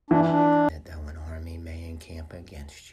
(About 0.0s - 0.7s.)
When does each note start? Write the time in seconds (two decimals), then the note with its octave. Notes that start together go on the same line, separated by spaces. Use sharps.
0.10 E3 D4
0.31 D4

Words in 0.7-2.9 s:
that though an army may encamp against